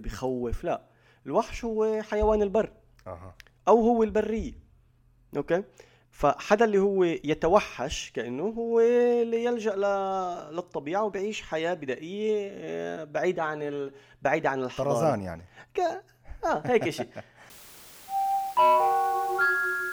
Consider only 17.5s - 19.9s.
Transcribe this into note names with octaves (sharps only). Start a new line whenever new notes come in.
G5
F#4 D#5 A5 B5
A#4 G5
F6 G#6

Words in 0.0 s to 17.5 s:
بخوف. لا الوحش هو حيوان البر. أه. أو هو البرية. أوكي؟ فحدا اللي هو يتوحش كأنه هو اللي يلجأ للطبيعة وبيعيش حياة بدائية آه، بعيده عن ال... بعيده عن الحضاره طرزان يعني. ك... آه هيك شيء.